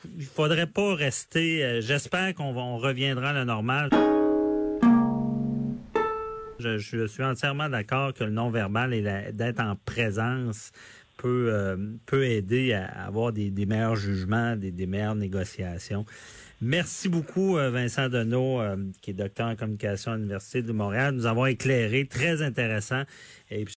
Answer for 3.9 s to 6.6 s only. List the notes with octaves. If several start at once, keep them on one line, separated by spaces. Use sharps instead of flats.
C#4 D#4 G#4 B4 C#5
C#2 A#3
A4